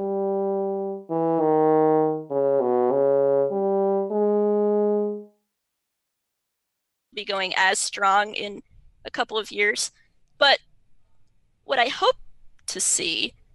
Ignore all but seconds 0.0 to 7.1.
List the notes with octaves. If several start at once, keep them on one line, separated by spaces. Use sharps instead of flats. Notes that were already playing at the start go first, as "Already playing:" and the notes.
Already playing: G3
E3
D#3
C#3
B2
C#3
G3
G#3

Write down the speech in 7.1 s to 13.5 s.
be going as strong in a couple of years. But what I hope to see